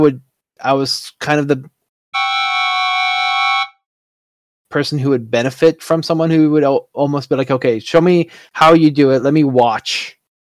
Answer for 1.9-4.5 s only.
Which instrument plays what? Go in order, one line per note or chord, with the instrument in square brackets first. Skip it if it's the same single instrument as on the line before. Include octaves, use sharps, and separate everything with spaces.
[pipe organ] F#5 G5 C#6 E6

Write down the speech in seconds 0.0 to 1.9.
would I was kind of the